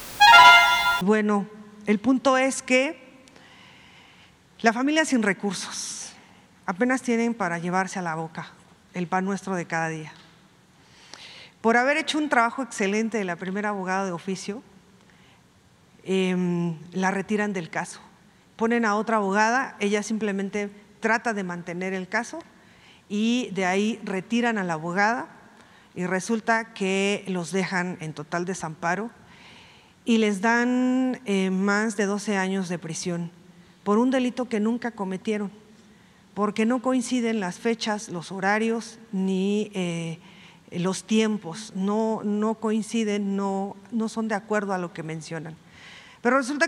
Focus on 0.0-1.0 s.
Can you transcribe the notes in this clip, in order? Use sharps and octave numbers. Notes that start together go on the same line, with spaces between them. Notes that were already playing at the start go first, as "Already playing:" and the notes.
G#5
A#5
F5
B5
F5